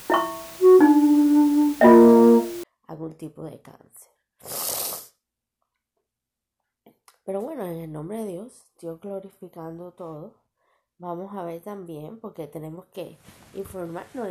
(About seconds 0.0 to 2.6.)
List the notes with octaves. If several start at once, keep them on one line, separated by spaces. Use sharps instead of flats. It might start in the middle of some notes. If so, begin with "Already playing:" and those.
E4 E5 C#6
F#4
D4 D#4
A#3 F4 D#5 E5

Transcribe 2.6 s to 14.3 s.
algún tipo de cáncer. Pero bueno, en el nombre de Dios, Dios glorificando todo, vamos a ver también, porque tenemos que informarnos